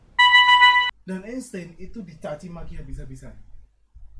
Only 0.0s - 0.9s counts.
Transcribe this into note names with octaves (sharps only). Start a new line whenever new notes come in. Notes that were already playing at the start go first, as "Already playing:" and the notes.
B5
B5
B5
B5